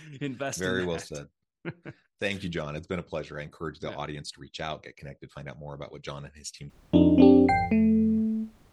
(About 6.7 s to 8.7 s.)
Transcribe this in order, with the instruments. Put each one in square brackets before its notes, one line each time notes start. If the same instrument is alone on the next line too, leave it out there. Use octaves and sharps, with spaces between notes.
[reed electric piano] F2 [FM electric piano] D4 D#4
[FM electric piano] C4 D4 G4
G#1 G5 C7
A3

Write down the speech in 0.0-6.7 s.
invest very in well said Thank you, John. It's been a pleasure. I encourage the yeah. audience to reach out, get connected, find out more about what John and his team